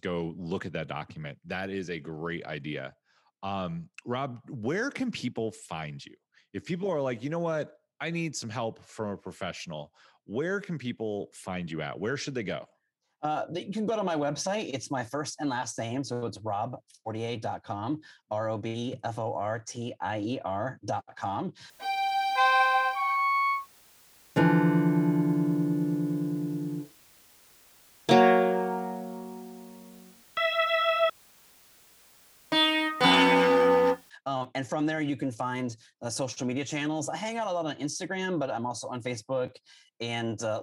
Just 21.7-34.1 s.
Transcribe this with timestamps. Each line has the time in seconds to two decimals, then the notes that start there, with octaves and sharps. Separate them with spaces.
21.81 G5
22.37 C5
22.96 C#6
24.36 D3 E3 F3
28.09 F#3 A#3
30.37 E5
32.52 D#4
33.01 F2 B3